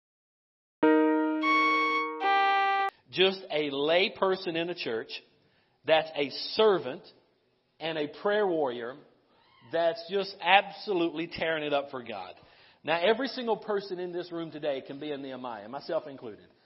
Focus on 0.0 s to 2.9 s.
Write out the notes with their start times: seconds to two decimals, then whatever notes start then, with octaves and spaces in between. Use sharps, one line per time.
0.83 D#4 A#4
1.43 C#6
2.22 G4